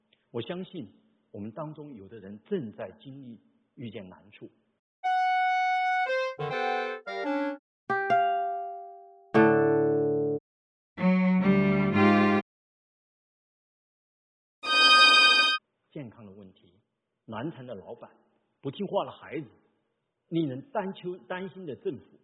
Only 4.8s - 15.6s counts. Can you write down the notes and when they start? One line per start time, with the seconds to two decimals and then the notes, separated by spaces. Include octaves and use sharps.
5.04 F#5
6.07 C5
6.39 F2 D3 D#3
6.51 B3 G4 A4 C5 F#5 G5
7.07 G3 A#4 F5
7.24 C#4 D4
7.90 G4
8.10 F5
9.34 A2 D3 A4
10.98 F#3
11.40 D2 G3
11.94 G#2 F4 G4
14.67 D#6 G6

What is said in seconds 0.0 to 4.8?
我相信我们当中有的人正在经历遇见难处、